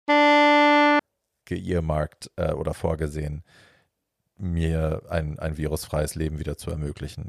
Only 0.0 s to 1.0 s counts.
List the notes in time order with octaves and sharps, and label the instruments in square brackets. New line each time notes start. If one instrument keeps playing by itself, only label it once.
[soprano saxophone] D4